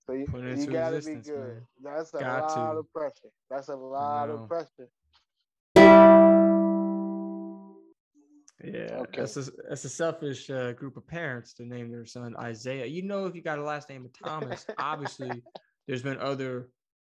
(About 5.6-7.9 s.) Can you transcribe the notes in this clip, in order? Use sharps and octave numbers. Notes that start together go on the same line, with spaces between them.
G3 E4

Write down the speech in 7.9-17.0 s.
Yeah, Okay. that's a that's a selfish uh, group of parents to name their son Isaiah. You know, if you got a last name of Thomas, obviously there's been other